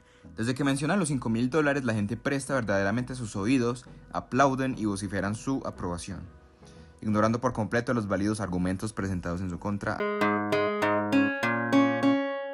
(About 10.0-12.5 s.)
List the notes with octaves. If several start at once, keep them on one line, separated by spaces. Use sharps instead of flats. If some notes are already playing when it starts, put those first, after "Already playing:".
Already playing: G#3
G#2
G#3
G#2
C#4
A#2
C#4
C#4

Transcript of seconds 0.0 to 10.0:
Desde que mencionan los 5 mil dólares, la gente presta verdaderamente sus oídos, aplauden y vociferan su aprobación ignorando por completo los válidos argumentos presentados en su contra